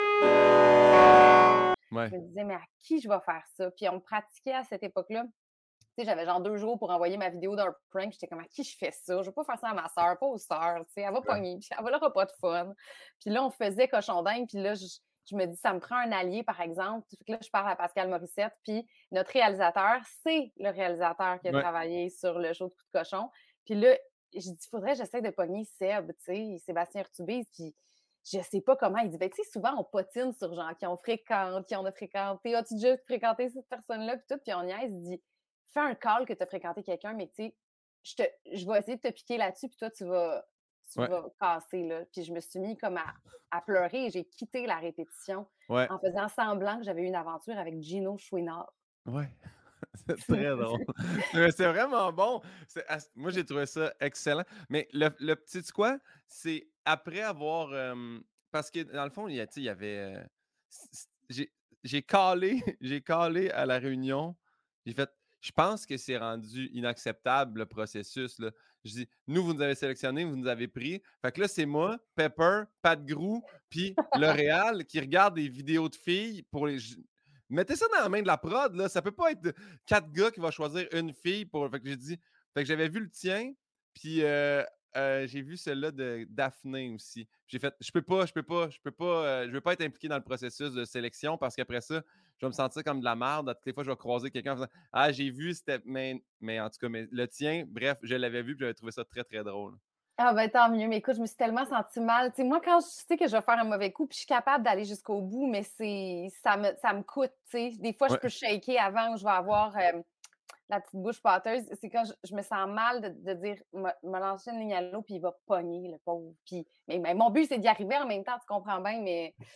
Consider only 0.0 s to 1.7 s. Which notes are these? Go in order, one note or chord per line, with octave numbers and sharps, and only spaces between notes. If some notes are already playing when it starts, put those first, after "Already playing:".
Already playing: G#4
B2 G#3 D4
F#3 F#4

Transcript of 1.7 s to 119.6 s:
je me disais, mais à qui je vais faire ça? Puis on pratiquait à cette époque-là j'avais genre deux jours pour envoyer ma vidéo d'un prank. J'étais comme, à qui je fais ça? Je vais pas faire ça à ma soeur, pas aux sœurs, tu sais. Elle va pogner, puis elle va pas de fun. Puis là, on faisait cochon dingue, puis là, je, me dis, ça me prend un allier, par exemple. Là, je parle à Pascal Morissette, puis notre réalisateur, c'est le réalisateur qui a travaillé sur le show de coup de cochon. Puis là, je dis, il faudrait que j'essaie de pogner Seb, tu sais, Sébastien Urtubise, puis je sais pas comment. Il dit, ben, tu sais, souvent, on potine sur gens qui ont fréquenté, qui ont fréquenté. As-tu déjà fréquenté cette personne-là? Puis tout, puis on y a, il dit, fais un call que tu as fréquenté quelqu'un, mais tu sais, je, te, je vais essayer de te piquer là-dessus, puis toi, tu vas, tu vas casser. Là. Puis je me suis mis comme à, à pleurer et j'ai quitté la répétition en faisant semblant que j'avais eu une aventure avec Gino Chouinard. Ouais. C'est très drôle. c'est vraiment bon. Moi, j'ai trouvé ça excellent. Mais le, le petit quoi, c'est après avoir. parce que dans le fond, il y, il y avait. Euh, j'ai calé, j'ai calé à la réunion. J'ai fait je pense que c'est rendu inacceptable le processus. Je dis, nous, vous nous avez sélectionné, vous nous avez pris. Fait que là, c'est moi, Pepper, Pat Grou, puis L'Oréal qui regarde des vidéos de filles pour les. Mettez ça dans la main de la prod, là. Ça peut pas être quatre gars qui vont choisir une fille pour. Fait que j'ai dit. Fait que j'avais vu le tien, puis euh, euh, j'ai vu celle-là de Daphné aussi. J'ai fait, je peux pas, je peux pas, je peux pas, euh, je veux pas être impliqué dans le processus de sélection parce qu'après ça, je vais me sentir comme de la merde. Toutes les fois, je vais croiser quelqu'un en faisant Ah, j'ai vu, c'était. Mais, mais, en tout cas, mais, le tien, bref, je l'avais vu et j'avais trouvé ça très, très drôle. Ah ben tant mieux, mais écoute, je me suis tellement sentie mal. Tu sais, moi, quand je sais que je vais faire un mauvais coup, puis je suis capable d'aller jusqu'au bout, mais c'est ça me, ça me coûte. Tu sais. Des fois, je peux shaker avant ou je vais avoir. Euh, la petite bouche pâteuse, c'est quand je, me sens mal de, dire, me lancer une ligne à l'eau, puis il va pogner, le pauvre. Puis, mais, mon but, c'est d'y arriver en même temps, tu comprends bien, mais.